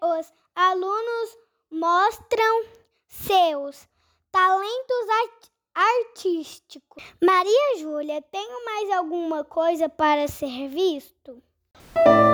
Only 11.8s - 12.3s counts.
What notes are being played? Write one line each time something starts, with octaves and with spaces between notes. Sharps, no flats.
E5
A2 D5